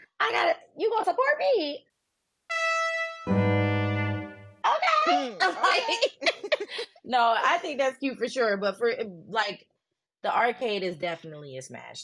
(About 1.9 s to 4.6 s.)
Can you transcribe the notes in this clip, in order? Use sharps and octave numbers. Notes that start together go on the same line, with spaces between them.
E5
G#2 G3 D4 B4